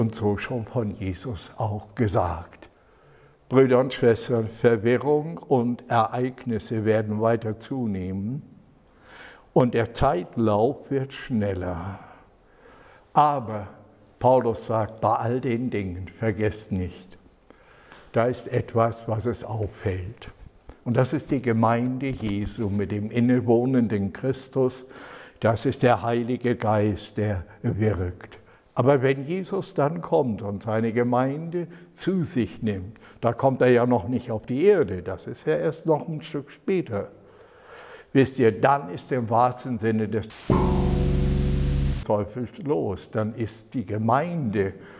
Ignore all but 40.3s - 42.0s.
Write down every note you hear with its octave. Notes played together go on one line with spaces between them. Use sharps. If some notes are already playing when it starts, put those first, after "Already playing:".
E1 C#2 B2 F#3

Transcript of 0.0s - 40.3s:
und so schon von Jesus auch gesagt. Brüder und Schwestern, Verwirrung und Ereignisse werden weiter zunehmen und der Zeitlauf wird schneller. Aber Paulus sagt, bei all den Dingen, vergesst nicht, da ist etwas, was es auffällt. Und das ist die Gemeinde Jesu mit dem innewohnenden Christus. Das ist der Heilige Geist, der wirkt. Aber wenn Jesus dann kommt und seine Gemeinde zu sich nimmt, da kommt er ja noch nicht auf die Erde, das ist ja erst noch ein Stück später. Wisst ihr, dann ist im wahrsten Sinne des